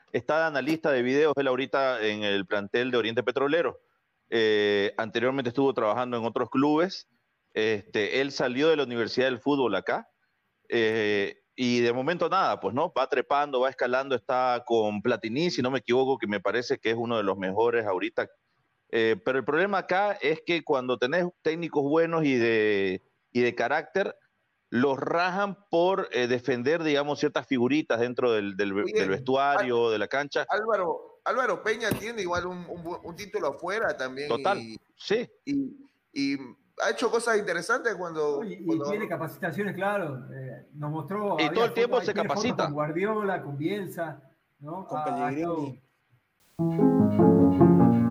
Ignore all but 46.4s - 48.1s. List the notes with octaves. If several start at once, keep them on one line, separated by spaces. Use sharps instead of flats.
E3
G#3 C4
G#2
F3 A3 C#4
F#2
C#3 F3
A#2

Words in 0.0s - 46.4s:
está de analista de videos, él ahorita en el plantel de Oriente Petrolero. Eh, anteriormente estuvo trabajando en otros clubes. Este, él salió de la Universidad del Fútbol acá. Eh, y de momento nada, pues no, va trepando, va escalando, está con Platini, si no me equivoco, que me parece que es uno de los mejores ahorita. Eh, pero el problema acá es que cuando tenés técnicos buenos y de, y de carácter, los rajan por eh, defender, digamos, ciertas figuritas dentro del, del, del vestuario, de la cancha. Álvaro, Álvaro Peña tiene igual un, un, un título afuera también. Total, y, sí. Y, y, ha hecho cosas interesantes cuando. Y, y cuando... tiene capacitaciones, claro. Eh, nos mostró. Y todo el tiempo se capacita. Con Guardiola, con Bielsa, ¿no? Con Pellegrini.